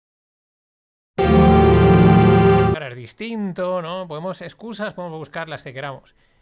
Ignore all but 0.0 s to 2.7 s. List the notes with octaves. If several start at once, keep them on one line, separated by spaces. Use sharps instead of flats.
D#2 A2 F3 F#3 G4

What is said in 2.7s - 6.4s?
ahora es distinto, ¿no? Podemos excusas, podemos buscar las que queramos.